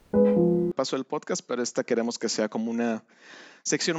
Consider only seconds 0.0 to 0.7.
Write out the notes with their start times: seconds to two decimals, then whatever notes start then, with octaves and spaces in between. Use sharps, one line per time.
0.13 G#3 B4
0.36 F3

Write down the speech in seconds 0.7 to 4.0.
paso del podcast, pero esta queremos que sea como una sección